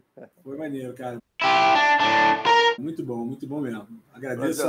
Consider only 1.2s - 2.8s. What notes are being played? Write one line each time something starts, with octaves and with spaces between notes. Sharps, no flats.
E4 G4
D4
A2 D4
A#4 A#5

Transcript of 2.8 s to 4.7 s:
Muito bom, muito bom mesmo. Agradeço.